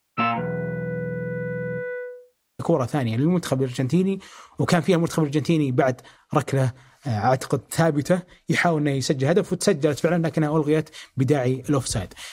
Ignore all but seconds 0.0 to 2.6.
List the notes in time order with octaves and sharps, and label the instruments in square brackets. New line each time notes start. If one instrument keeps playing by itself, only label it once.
[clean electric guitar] A#2 A#3 F5 [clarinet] E6
[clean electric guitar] B1 E2 [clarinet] B4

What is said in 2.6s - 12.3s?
ككرة ثانية للمنتخب الأرجنتيني وكان فيها المنتخب الأرجنتيني بعد ركلة آه، أعتقد ثابتة يحاول إنه يسجل هدف وتسجلت فعلا لكنها ألغيت بداعي ال offside.